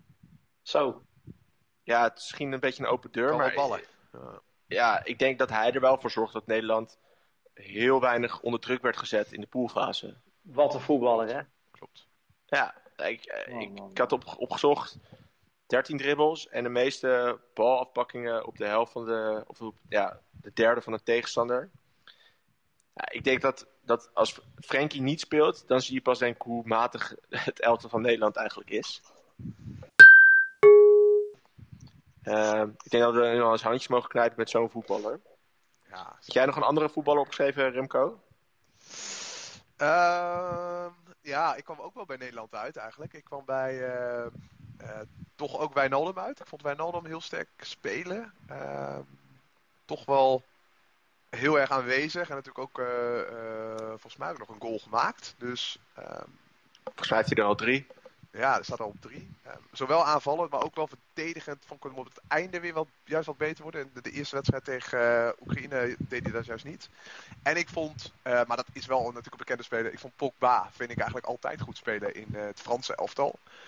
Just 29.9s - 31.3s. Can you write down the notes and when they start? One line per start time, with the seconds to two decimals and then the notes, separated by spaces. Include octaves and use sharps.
30.00 G6
30.63 G#4